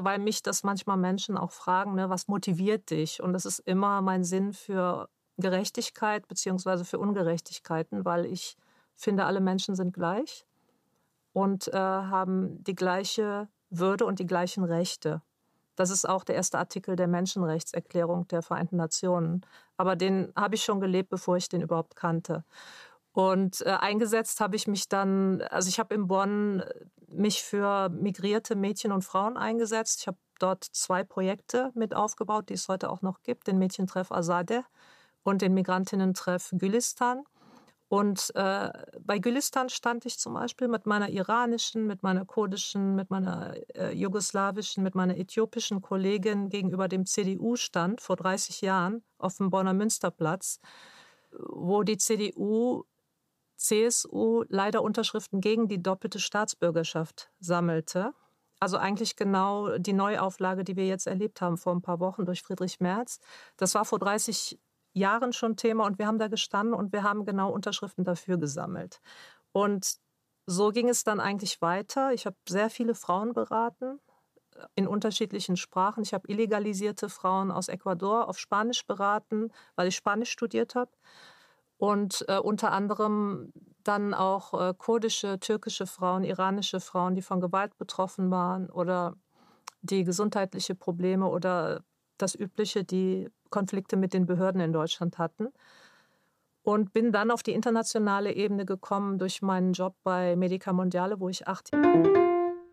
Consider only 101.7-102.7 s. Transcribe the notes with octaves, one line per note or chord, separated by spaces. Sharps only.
D4
F4
E3
G4
F4